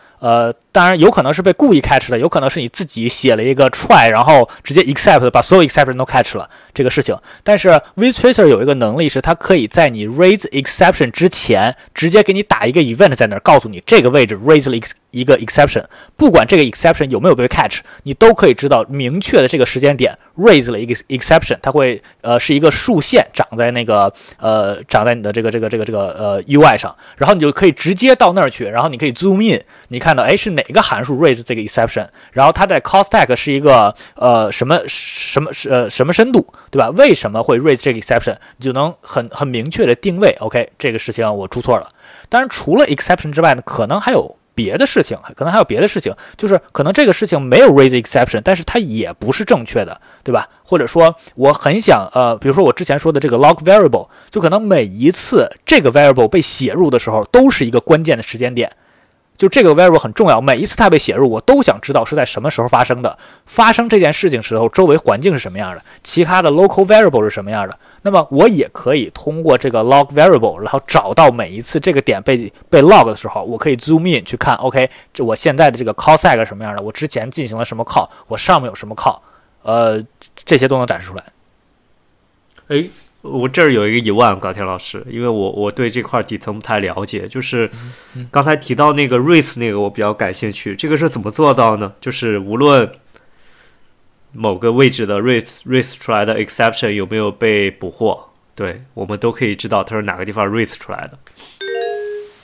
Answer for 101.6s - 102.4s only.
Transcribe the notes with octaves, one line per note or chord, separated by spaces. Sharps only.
G4
A#4
F5
G#4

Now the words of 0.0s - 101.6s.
呃，当然有可能是被故意 catch 的，有可能是你自己写了一个 try，然后直接 except 把所有 exception 都 catch 了这个事情。但是 vtracer 有一个能力是，它可以在你 raise exception 之前，直接给你打一个 event 在那儿，告诉你这个位置 raise 了 ex 一个 exception，不管这个 exception 有没有被 catch，你都可以知道明确的这个时间点 raise 了一个 exception，它会呃是一个竖线长在那个呃长在你的这个这个这个这个呃 UI 上，然后你就可以直接到那儿去，然后你可以 zoom in，你看到哎是哪个函数 raise 这个 exception，然后它在 call stack 是一个呃什么什么呃什么深度，对吧？为什么会 raise 这个 exception，你就能很很明确的定位，OK 这个事情我出错了。当然除了 exception 之外呢，可能还有。别的事情可能还有别的事情，就是可能这个事情没有 raise exception，但是它也不是正确的，对吧？或者说我很想呃，比如说我之前说的这个 log variable，就可能每一次这个 variable 被写入的时候都是一个关键的时间点。就这个 variable 很重要，每一次它被写入，我都想知道是在什么时候发生的。发生这件事情时候，周围环境是什么样的，其他的 local variable 是什么样的。那么我也可以通过这个 log variable，然后找到每一次这个点被被 log 的时候，我可以 zoom in 去看，OK，这我现在的这个 call stack 是什么样的，我之前进行了什么 call，我上面有什么 call，呃，这些都能展示出来。哎。我这儿有一个疑问，高天老师，因为我我对这块底层不太了解，就是 刚才提到那个 raise 那个，我比较感兴趣。这个是怎么做到呢？就是无论 某个位置的 raise raise 出来的 exception 有没有被捕获，对我们都可以知道它是哪个地方 raise 出来的，